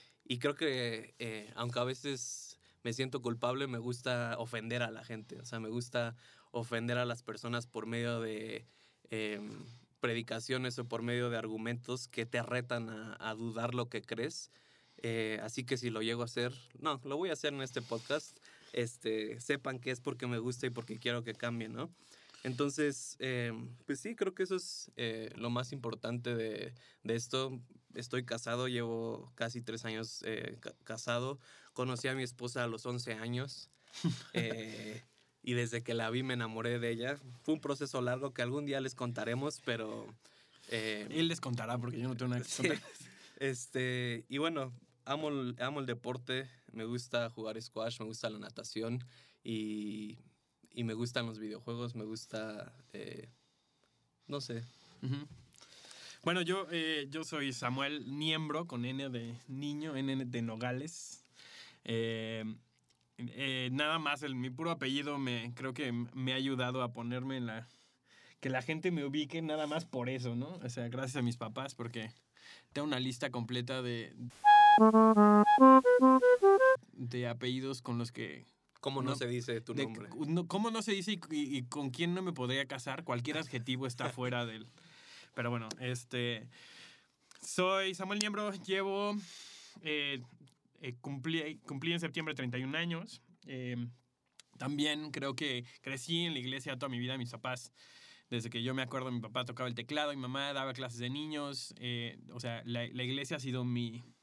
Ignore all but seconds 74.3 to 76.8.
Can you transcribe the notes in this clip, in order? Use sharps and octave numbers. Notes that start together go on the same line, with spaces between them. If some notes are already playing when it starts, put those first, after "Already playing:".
G#5
A3
A3
G#3
G#5
C4
B4
C4
B4
G4
C5